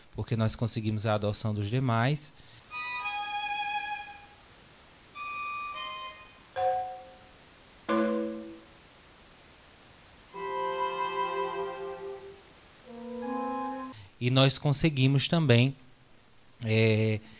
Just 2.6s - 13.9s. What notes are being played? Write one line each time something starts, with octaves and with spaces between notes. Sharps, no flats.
B5 D#6
G#5
D6 D#6
D#5 C6
C5 F#5
A3 E4 B4 C#5 C6 D6
F3 G4 C5 B5
A#3 B4
C4 G#5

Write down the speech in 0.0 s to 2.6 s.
porque nós conseguimos a adoção dos demais